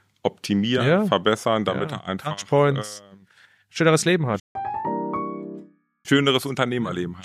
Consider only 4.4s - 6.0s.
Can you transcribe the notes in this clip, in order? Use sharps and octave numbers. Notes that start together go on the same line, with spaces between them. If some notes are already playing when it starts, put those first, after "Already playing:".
G5
G#5
A5
E3 G3 A#3 D4 A#5
C#6